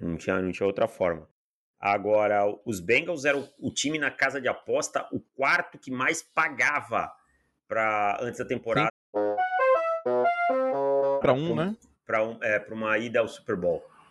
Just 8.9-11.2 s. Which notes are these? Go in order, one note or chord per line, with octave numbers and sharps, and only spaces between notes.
G#2
F#5
C5
E5
B2
F5
C4
C#3
C#3